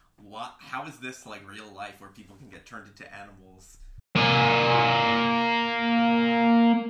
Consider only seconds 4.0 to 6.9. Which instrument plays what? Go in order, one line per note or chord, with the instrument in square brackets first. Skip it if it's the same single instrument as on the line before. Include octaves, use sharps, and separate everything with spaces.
[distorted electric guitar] A#3 G#5